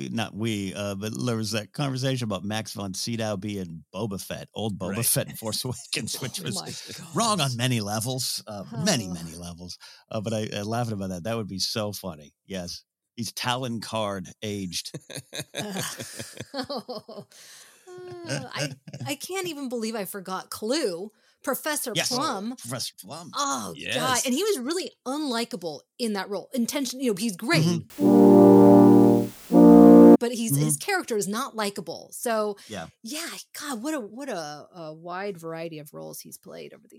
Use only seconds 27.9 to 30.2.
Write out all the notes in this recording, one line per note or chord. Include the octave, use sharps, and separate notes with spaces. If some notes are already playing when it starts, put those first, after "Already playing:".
A#2 G3 D4
F3 A#3 D4